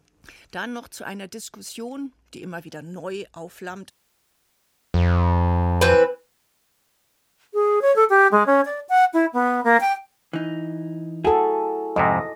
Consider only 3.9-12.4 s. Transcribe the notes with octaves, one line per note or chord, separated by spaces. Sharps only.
F2
E3 C4 B4
G#4
C#5
A4
G4
G#3
C#4
D5
F#5
E4
B3
A#3
G5
E3 D#4
E4 F#4 G#4 A4
F2 G#2 C3 D#5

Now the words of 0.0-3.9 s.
Dann noch zu einer Diskussion die immer wieder neu aufflammt.